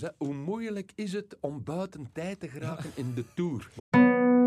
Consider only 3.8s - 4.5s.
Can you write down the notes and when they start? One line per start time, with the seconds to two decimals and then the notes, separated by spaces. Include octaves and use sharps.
3.93 B3